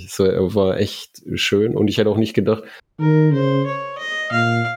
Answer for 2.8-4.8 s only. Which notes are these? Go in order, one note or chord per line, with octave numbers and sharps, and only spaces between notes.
D#3 A#4
C#3 C5
C#5
D#5
A#2 F5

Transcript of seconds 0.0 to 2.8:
Es war, echt schön und ich hätte auch nicht gedacht,